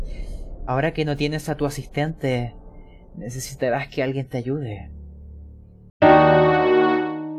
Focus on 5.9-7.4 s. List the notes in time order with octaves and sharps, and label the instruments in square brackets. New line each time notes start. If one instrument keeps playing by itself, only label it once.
[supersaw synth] D#2 F#4 [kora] D#3 D4 D#4